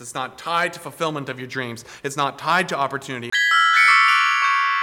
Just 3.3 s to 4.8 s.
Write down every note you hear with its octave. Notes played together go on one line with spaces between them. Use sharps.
G6 G#6 A#6 B6 G7
E6 F6
F#6 G6 A6 B6 C#7 D7
C#6 D6 E6 A6 C7
D6 E6 F#6 D7 F7
C#6 G6 C#7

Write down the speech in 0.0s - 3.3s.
It's not tied to fulfillment of your dreams. It's not tied to opportunity.